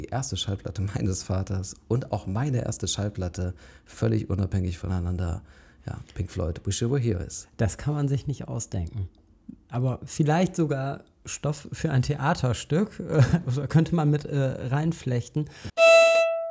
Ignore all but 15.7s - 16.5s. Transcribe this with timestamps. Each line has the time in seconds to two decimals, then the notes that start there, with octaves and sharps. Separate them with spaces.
15.79 E5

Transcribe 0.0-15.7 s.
erste Schallplatte meines Vaters und auch meine erste Schallplatte völlig unabhängig voneinander, ja, Pink Floyd, Wish You Were Here ist. Das kann man sich nicht ausdenken. Aber vielleicht sogar Stoff für ein Theaterstück äh, könnte man mit äh, reinflechten.